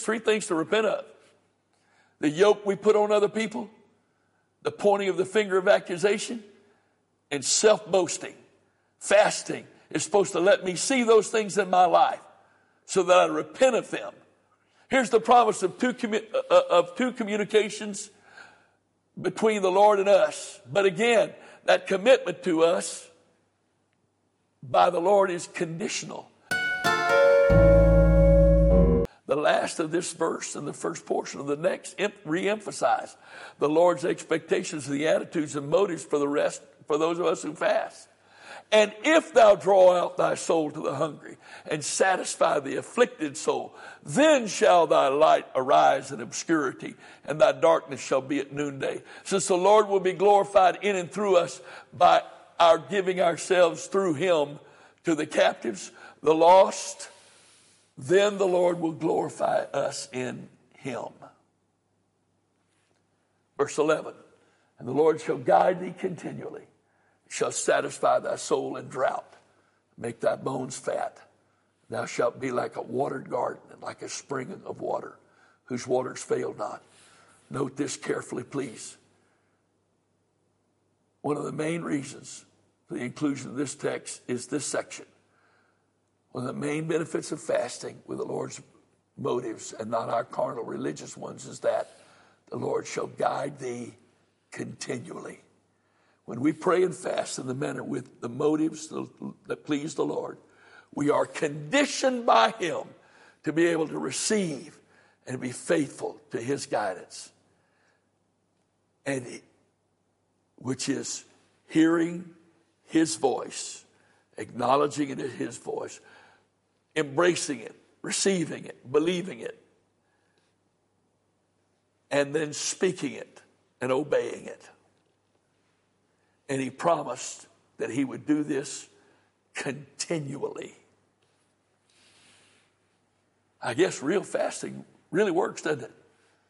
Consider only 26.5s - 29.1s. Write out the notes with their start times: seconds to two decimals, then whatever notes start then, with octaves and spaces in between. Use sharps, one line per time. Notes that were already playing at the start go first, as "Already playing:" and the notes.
26.51 F#5
26.84 F4 A4
27.09 A#4 C#5
27.50 A1 D#3 E3
28.70 D#2 B2 F3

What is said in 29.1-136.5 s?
The last of this verse and the first portion of the next re-emphasize the Lord's expectations, the attitudes and motives for the rest, for those of us who fast. And if thou draw out thy soul to the hungry and satisfy the afflicted soul, then shall thy light arise in obscurity and thy darkness shall be at noonday. Since the Lord will be glorified in and through us by our giving ourselves through him to the captives, the lost, then the Lord will glorify us in him. Verse 11, and the Lord shall guide thee continually, shall satisfy thy soul in drought, make thy bones fat. Thou shalt be like a watered garden and like a spring of water, whose waters fail not. Note this carefully, please. One of the main reasons for the inclusion of this text is this section. One of the main benefits of fasting with the Lord's motives and not our carnal religious ones is that the Lord shall guide thee continually. When we pray and fast in the manner with the motives that please the Lord, we are conditioned by Him to be able to receive and be faithful to His guidance. And which is hearing His voice, acknowledging it as His voice, embracing it, receiving it, believing it, and then speaking it and obeying it. And he promised that he would do this continually. I guess real fasting really works, doesn't it?